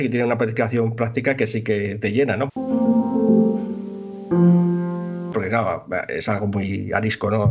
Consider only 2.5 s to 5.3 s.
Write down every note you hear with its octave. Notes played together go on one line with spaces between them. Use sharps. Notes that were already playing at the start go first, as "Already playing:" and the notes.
C4
A#3
A#3
C4
A3
G3
F3